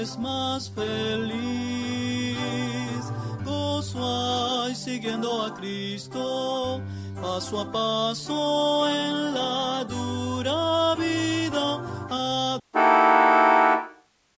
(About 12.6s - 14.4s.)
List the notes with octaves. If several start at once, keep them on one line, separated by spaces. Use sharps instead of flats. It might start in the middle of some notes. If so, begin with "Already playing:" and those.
A#3 D#4 E4 F#4 G4 A4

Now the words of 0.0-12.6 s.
es más feliz. Hay siguiendo a Cristo, paso a paso en la dura vida, a